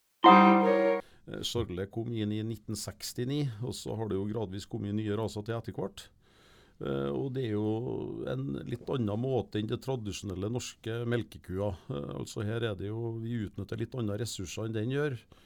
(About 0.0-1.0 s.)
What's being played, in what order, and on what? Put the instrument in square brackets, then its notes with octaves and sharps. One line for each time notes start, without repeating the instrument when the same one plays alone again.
[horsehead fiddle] G3 D#4 [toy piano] E4 F#5 D#6 [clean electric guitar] C5 C6
[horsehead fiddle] A#4 C#5